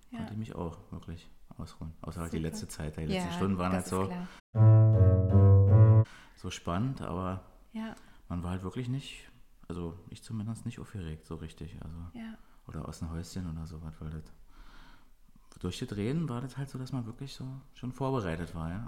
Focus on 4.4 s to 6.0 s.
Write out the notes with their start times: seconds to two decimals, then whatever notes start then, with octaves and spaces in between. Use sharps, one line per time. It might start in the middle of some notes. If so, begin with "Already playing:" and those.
4.55 A2
4.93 F#2
5.30 G2
5.68 A2